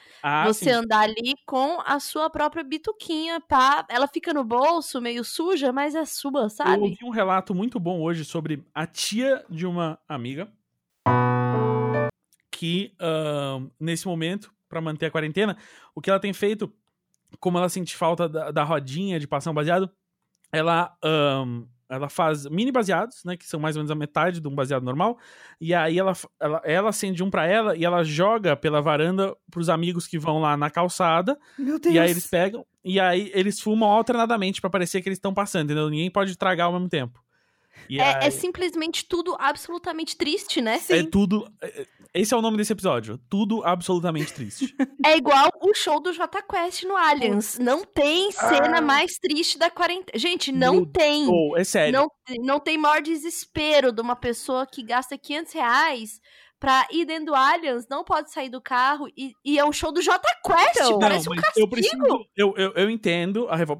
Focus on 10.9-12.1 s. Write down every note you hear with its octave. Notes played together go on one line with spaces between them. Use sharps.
B2 B5
A3
D5